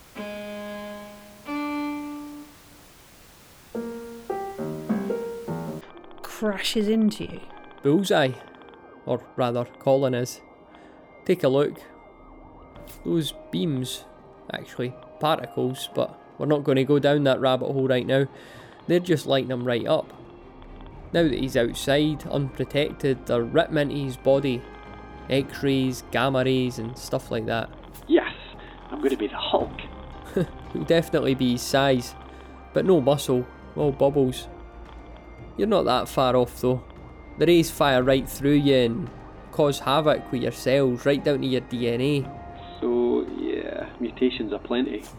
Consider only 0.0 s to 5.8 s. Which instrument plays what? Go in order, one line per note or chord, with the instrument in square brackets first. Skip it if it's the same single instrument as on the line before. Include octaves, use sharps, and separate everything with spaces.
[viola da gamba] G#3
D4
[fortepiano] A#3
G4
D#2
C2
A#4
E2
D#2